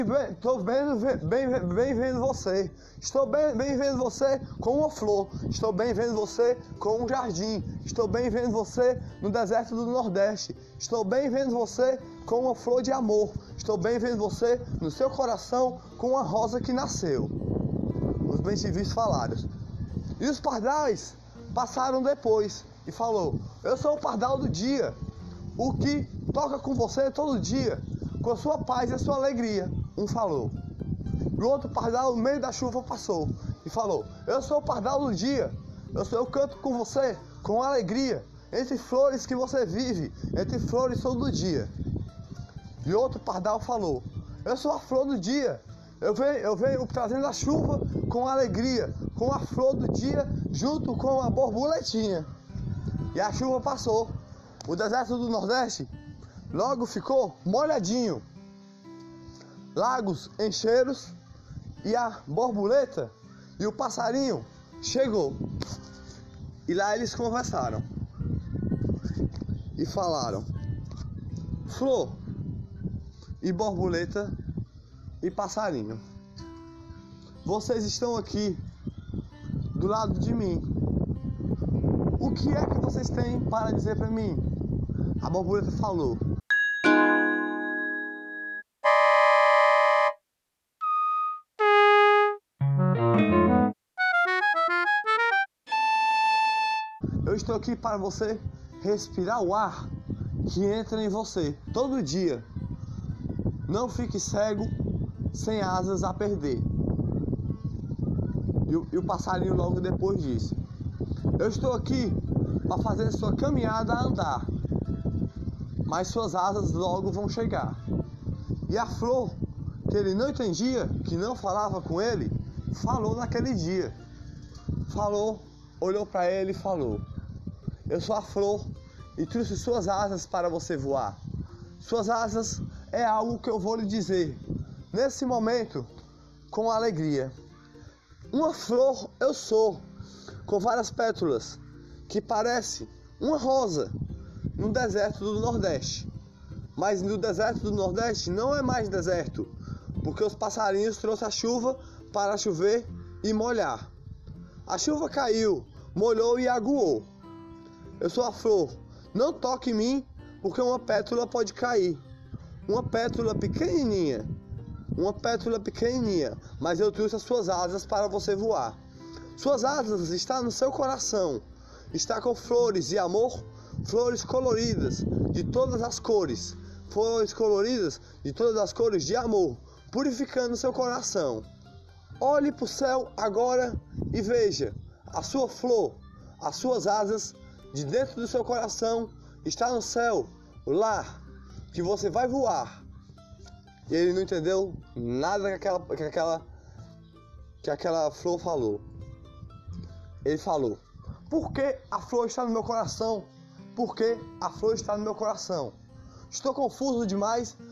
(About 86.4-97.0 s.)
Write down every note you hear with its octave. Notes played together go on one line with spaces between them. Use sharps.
G#6
G#3 B3 D#4 F4 F#6 D7
D5 D#5 G#5 B5 C6
D#6
G#4
C#3
F#3
A#2 A#4 E5 F5
G#2 A3 D#4
F2 F4 C#5
B3
F#5
F5
F#4
G#5
E5
F4
G#5
A4
A#4
G5
A5